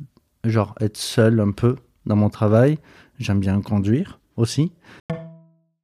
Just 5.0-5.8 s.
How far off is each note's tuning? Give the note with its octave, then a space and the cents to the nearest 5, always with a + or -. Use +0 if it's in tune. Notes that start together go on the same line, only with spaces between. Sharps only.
E3 -15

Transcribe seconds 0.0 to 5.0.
genre, être seul un peu dans mon travail. J'aime bien conduire aussi.